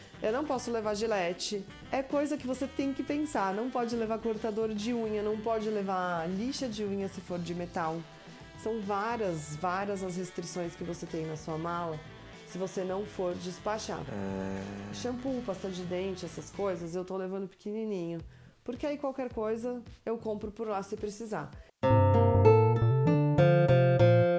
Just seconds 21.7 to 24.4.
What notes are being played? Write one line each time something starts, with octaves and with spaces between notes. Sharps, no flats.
C3
A2
G2
A#3
G2
A2 A4
A#2
A4
A#2
C3
E3 D4
D3
D3 F3
C3 F3
A#2 F3